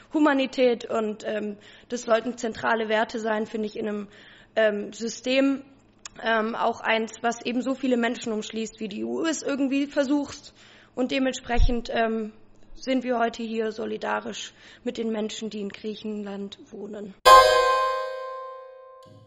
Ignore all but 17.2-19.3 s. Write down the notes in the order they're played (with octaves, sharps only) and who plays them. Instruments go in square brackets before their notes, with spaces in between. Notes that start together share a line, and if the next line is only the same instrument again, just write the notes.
[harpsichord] B4 C5 D#5 F#5 G#5 C6